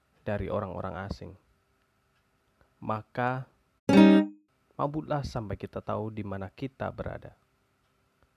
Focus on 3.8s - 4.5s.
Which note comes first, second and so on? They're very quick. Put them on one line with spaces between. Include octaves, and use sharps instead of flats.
C#4 G3 D#4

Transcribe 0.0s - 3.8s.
dari orang-orang asing. Maka,